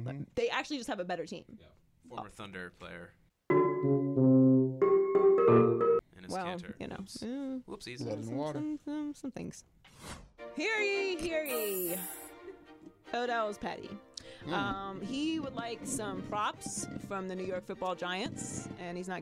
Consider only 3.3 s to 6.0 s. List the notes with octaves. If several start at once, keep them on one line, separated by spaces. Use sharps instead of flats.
D3 F#4
C#3
C3
G4
G4
A#4
A#2 A4
A#4